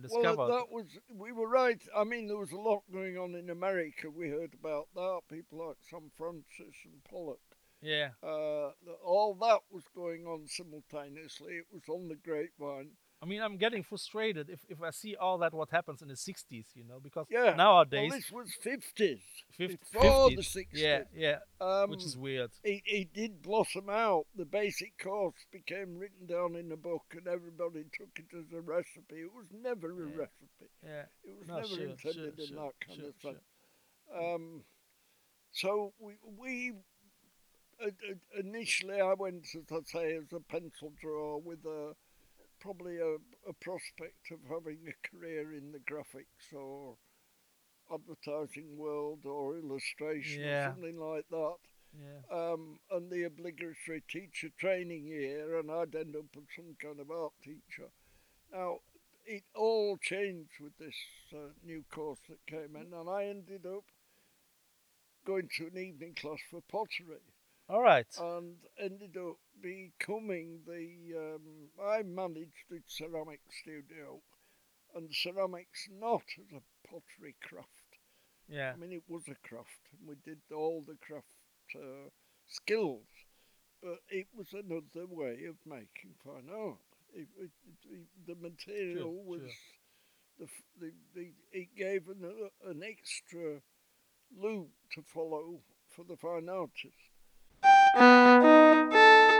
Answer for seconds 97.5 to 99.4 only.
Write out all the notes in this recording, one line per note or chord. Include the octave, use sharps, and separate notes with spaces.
G5
B3
D#4
A4